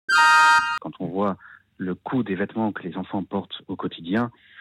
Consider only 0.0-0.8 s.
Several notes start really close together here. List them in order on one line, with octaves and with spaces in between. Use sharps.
G6 F6 D#6 A#5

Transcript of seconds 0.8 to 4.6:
Quand on voit le coût des vêtements que les enfants portent au quotidien,